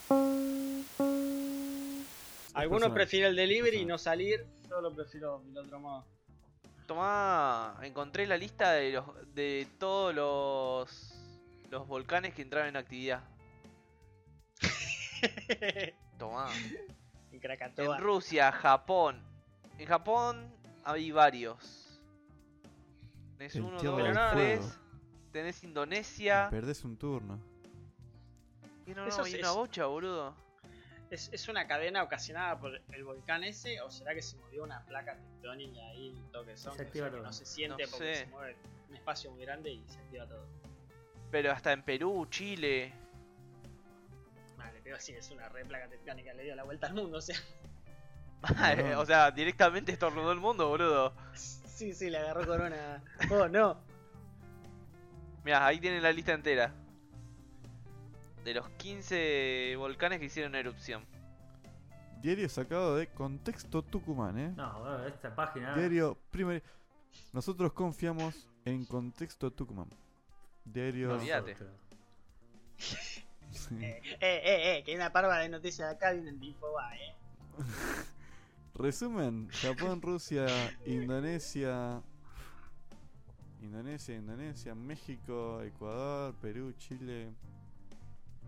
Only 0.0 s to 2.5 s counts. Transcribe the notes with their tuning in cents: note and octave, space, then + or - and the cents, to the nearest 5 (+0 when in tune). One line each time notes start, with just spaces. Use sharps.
C#4 -35
C#4 +0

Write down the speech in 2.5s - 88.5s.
es Algunos personal. prefieren el delivery y no salir, yo lo prefiero del otro modo. Tomá, encontré la lista de los de todos los los volcanes que entraron en actividad. Tomá. en Rusia, Japón. En Japón hay varios. Tenés El uno, dos, tres. Fuego. Tenés Indonesia. Perdés un turno. Y no, Eso no, hay sí una es- bocha, boludo. ¿Es, ¿Es una cadena ocasionada por el volcán ese o será que se movió una placa tectónica ahí un toque son? Se que, activa o sea, que todo. no se siente No porque sé. se mueve un espacio muy grande y se activa todo. Pero hasta en Perú, Chile. Vale, pero sí, es una re placa tectónica, le dio la vuelta al mundo, o sea. No. o sea, directamente estornudó el mundo, boludo. Sí, sí, le agarró corona. Oh, no. Mirá, ahí tienen la lista entera. De los 15 volcanes que hicieron erupción. Diario sacado de Contexto Tucumán, ¿eh? No, esta página. Diario primer... Nosotros confiamos en Contexto Tucumán. Diario... Sí. Eh, eh, eh, eh, que hay una parva de noticias de acá vienen de Infobae, eh. Resumen, Japón, Rusia, Indonesia, Indonesia, Indonesia, México, Ecuador, Perú, Chile.